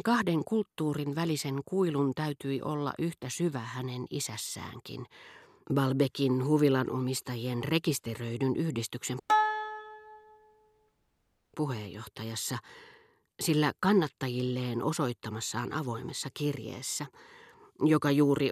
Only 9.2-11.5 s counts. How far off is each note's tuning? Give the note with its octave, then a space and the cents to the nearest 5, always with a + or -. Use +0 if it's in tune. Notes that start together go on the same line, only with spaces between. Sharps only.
A4 -45